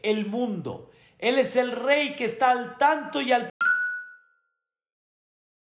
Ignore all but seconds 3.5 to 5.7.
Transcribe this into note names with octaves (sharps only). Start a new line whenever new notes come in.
F6 F#6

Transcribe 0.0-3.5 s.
el mundo. Él es el rey que está al tanto y al